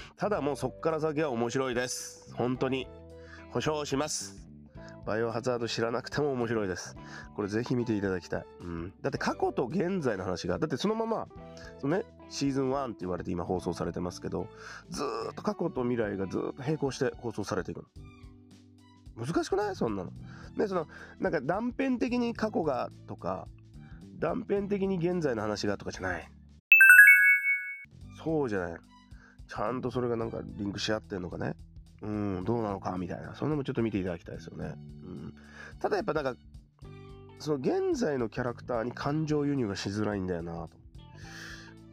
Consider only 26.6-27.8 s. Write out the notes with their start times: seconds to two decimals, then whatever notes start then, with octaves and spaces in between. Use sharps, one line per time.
26.72 E7
26.81 G6
26.89 F#6
26.98 G#6
27.07 C#7